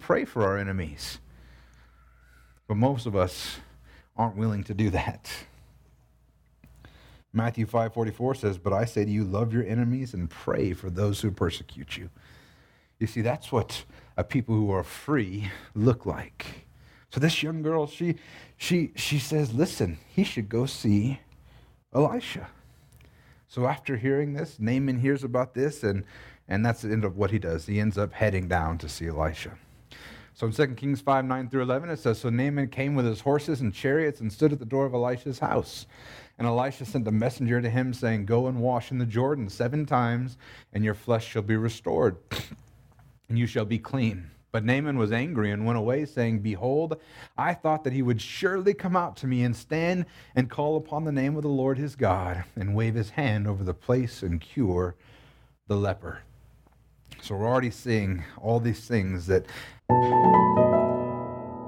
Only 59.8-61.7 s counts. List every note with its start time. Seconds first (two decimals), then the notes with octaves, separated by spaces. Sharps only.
59.89 B2 A5
60.12 A5
60.23 F#3 A3 A5
60.34 B5
60.56 B2 D#5
60.73 E5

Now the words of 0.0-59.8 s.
pray for our enemies? But most of us aren't willing to do that. Matthew 5:44 says, "But I say to you, love your enemies and pray for those who persecute you." You see, that's what a people who are free look like. So this young girl, she she she says, "Listen, he should go see Elisha." So after hearing this, Naaman hears about this, and, and that's the end of what he does. He ends up heading down to see Elisha. So in 2 Kings 5 9 through 11, it says So Naaman came with his horses and chariots and stood at the door of Elisha's house. And Elisha sent a messenger to him, saying, Go and wash in the Jordan seven times, and your flesh shall be restored, and you shall be clean. But Naaman was angry and went away, saying, Behold, I thought that he would surely come out to me and stand and call upon the name of the Lord his God, and wave his hand over the place and cure the leper. So we're already seeing all these things that